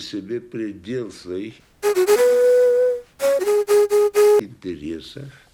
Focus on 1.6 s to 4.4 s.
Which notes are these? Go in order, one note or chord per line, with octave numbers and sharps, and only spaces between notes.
G#4
F#4
G#4
B4
C#5
F#4
G#4
G#4
G#4
G#4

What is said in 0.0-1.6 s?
себе предел своих